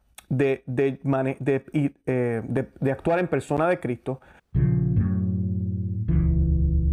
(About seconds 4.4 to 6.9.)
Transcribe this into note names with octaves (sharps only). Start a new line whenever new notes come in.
A#1 C#3 F3
F#2 A2
D#1 C#2 E3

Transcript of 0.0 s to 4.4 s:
de, eh, de, de, actuar en persona de Cristo